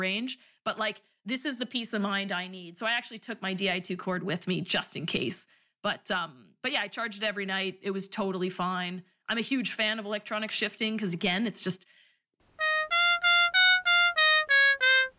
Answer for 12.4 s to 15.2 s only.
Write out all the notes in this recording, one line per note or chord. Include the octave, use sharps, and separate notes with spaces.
D#5
F5
F5
F#5
F5
D#5
C#5
C5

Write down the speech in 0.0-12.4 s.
range. But like this is the peace of mind I need. So I actually took my Di2 cord with me just in case. But um, but yeah, I charged it every night. It was totally fine. I'm a huge fan of electronic shifting because again, it's just